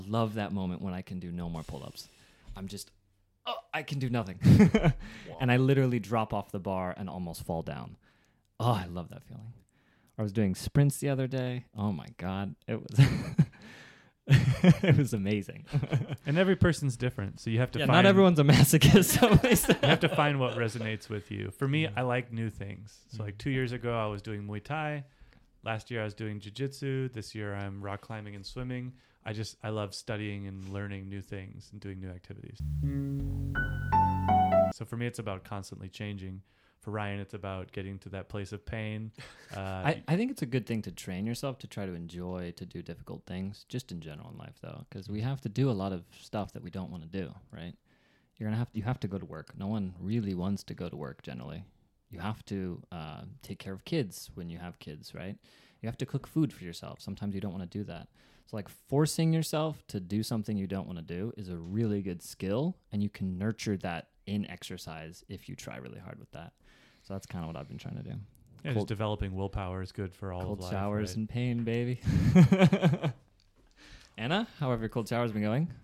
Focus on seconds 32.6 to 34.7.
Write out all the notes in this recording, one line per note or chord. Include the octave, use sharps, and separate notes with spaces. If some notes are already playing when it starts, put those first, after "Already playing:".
Already playing: D2
C#3
F#1
F#1 F#6
F#2 A5
G#3 F#5
E5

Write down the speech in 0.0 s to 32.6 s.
love that moment when I can do no more pull-ups. I'm just, oh, I can do nothing, and I literally drop off the bar and almost fall down. Oh, I love that feeling. I was doing sprints the other day. Oh my god, it was it was amazing. And every person's different, so you have to Yeah, find not everyone's a masochist. you have to find what resonates with you. For me. I like new things. So like two mm-hmm. years ago, I was doing Muay Thai. Last year, I was doing Jiu-Jitsu. This year, I'm rock climbing and swimming. I just I love studying and learning new things and doing new activities.